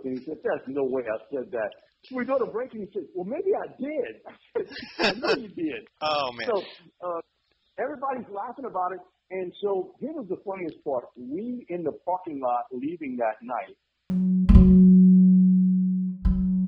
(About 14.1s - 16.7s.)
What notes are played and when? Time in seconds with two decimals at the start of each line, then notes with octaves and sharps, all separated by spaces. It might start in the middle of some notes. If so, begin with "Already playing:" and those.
Already playing: F#3
14.49 G#3
14.55 F#3
16.25 F#3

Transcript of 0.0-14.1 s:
And he said, there's no way I said that. So we go to break and he said, well, maybe I did. I said, I know you did. Oh, man. So, uh, everybody's laughing about it. And so here was the funniest part. We in the parking lot leaving that night,